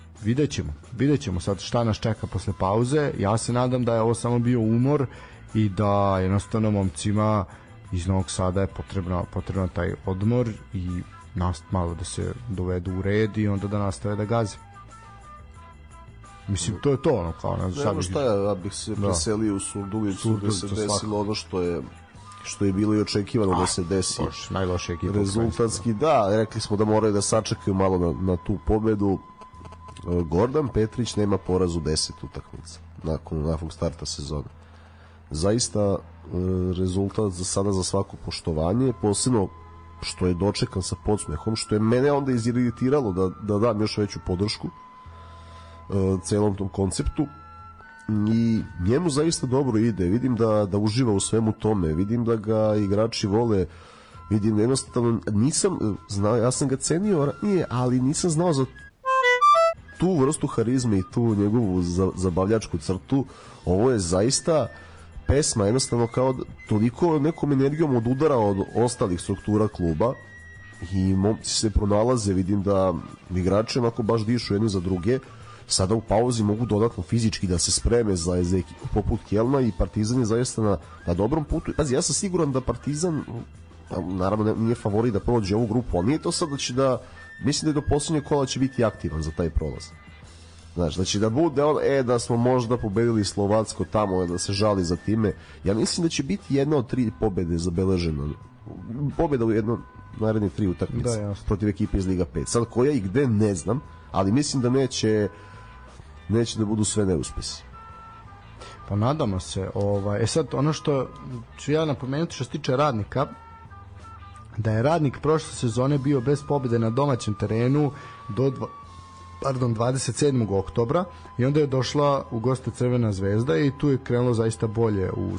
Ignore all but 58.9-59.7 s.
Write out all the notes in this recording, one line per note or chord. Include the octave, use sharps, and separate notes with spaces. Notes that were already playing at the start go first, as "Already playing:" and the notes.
C5
B4
D6
E5